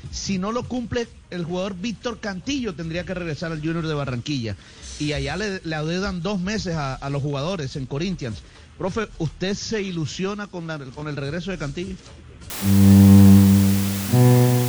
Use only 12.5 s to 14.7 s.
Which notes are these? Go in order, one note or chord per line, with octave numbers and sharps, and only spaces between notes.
G2
B2